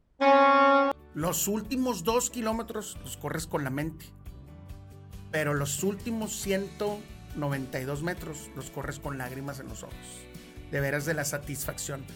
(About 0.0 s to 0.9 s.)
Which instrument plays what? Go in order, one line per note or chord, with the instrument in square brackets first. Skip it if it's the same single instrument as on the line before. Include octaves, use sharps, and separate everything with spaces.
[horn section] C4 C#4